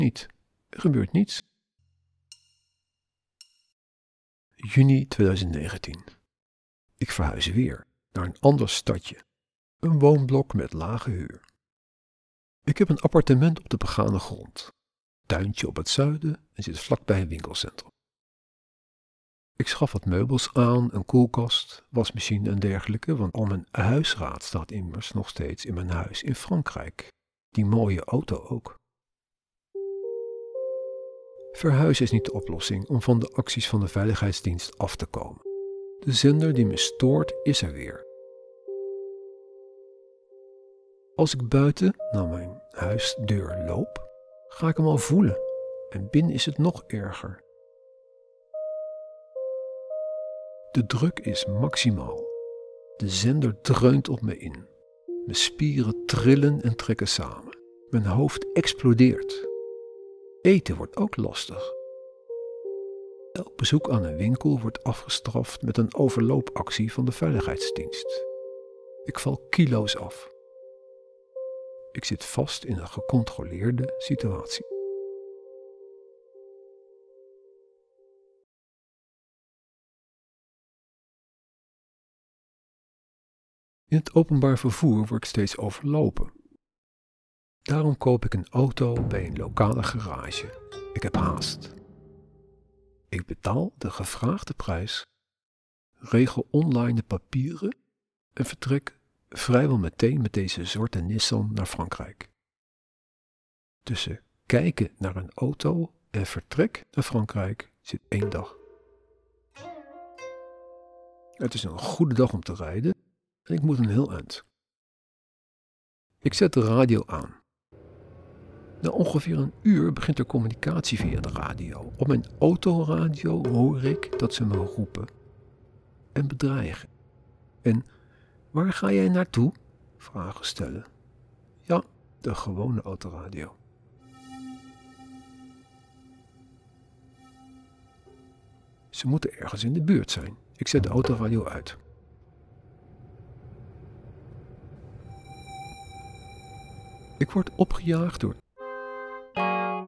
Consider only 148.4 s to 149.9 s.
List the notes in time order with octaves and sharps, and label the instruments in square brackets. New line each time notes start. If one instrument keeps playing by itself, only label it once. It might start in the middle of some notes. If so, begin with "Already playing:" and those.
[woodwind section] C4 G#4 C5
[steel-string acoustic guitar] F#3 [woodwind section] A#3 [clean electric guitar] G#4 [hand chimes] D5 F5 C#6